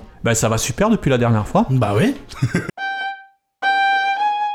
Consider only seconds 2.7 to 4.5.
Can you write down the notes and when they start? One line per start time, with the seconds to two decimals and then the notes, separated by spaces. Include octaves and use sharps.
2.78 G5
3.63 G5
4.19 G#5